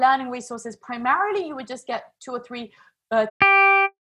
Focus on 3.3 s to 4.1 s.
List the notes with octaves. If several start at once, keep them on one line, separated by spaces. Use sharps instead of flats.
G4